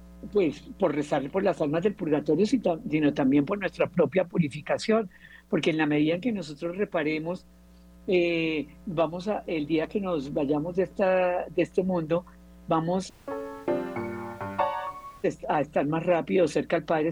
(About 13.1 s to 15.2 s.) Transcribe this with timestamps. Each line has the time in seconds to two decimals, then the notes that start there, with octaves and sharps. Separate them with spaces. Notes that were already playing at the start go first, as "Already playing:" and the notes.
13.28 C#4 A4
13.68 F3 G3 C4 D4 F4
13.96 G2 A#2 C#7
14.41 G2
14.58 C#5 D5 F#5 A5 A#5 C#6
14.87 C#6